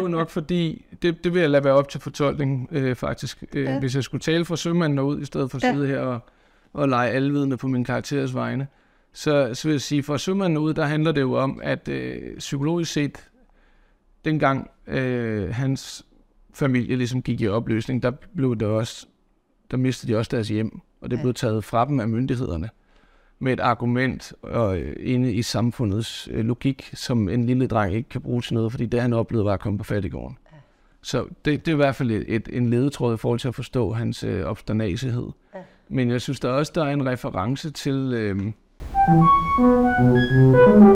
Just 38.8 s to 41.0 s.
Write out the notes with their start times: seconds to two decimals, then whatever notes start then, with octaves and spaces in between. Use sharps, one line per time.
38.94 G5
39.08 E3
39.21 C#6
39.58 B3
39.83 F#5
39.98 B2
40.15 G#6
40.30 C3
40.54 B4
40.66 G#3
40.80 G4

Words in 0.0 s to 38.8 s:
jo nok fordi, det, det vil jeg lade være op til fortolkning øh, faktisk. Øh, ja. Hvis jeg skulle tale for sømanden ud, i stedet for at ja. sidde her og, og lege alvidende på min karakteres vegne, så, så vil jeg sige, for sømanden ud, der handler det jo om, at øh, psykologisk set, dengang øh, hans familie ligesom gik i opløsning, der blev det også, der mistede de også deres hjem, og det blev taget fra dem af myndighederne med et argument og, øh, inde i samfundets øh, logik, som en lille dreng ikke kan bruge til noget, fordi det han oplevede var at komme på fattigården. Ja. Så det, det er i hvert fald et, et, en ledetråd i forhold til at forstå hans øh, obsternagighed. Ja. Men jeg synes der også, der er en reference til, øh,